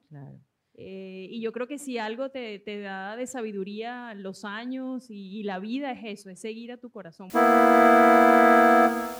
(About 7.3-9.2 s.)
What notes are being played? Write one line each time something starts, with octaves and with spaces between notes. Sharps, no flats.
A#3 B3 E4